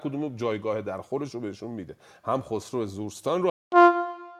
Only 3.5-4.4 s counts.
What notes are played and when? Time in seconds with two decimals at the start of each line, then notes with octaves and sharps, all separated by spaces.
3.74 F4